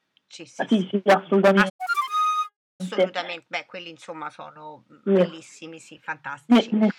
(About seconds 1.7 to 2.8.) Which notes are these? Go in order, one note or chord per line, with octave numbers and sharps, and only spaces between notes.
F#5
F6
D6
C6
D#6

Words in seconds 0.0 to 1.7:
Sì, sì, sì, sì, assolutamente.